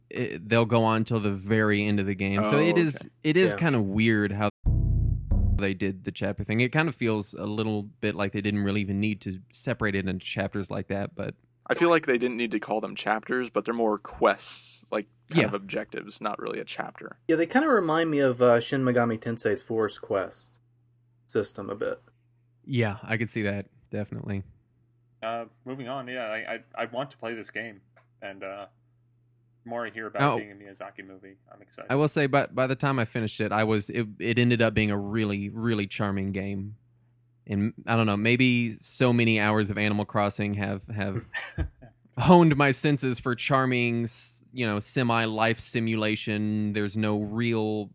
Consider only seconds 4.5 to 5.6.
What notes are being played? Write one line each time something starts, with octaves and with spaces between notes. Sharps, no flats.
F#1 D#2 A2 C#3
D1 G2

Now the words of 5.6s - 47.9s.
they did the chapter thing it kind of feels a little bit like they didn't really even need to separate it into chapters like that but I feel like they didn't need to call them chapters, but they're more quests, like kind Yeah. of objectives, not really a chapter. Yeah, they kind of remind me of uh, Shin Megami Tensei's Forest Quest system a bit. yeah i could see that definitely Uh, moving on, yeah, I, I I want to play this game, and uh, the more I hear about Oh. being a Miyazaki movie, I'm excited. i will say but by the time i finished it i was it, it ended up being a really really charming game and i don't know maybe so many hours of animal crossing have have honed my senses for charming, you know, semi life simulation. There's no real